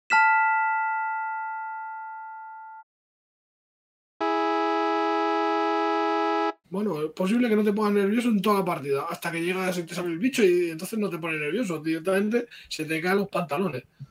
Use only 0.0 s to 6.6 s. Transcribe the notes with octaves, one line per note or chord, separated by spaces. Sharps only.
A5 F6 B6 E7
E4 G#4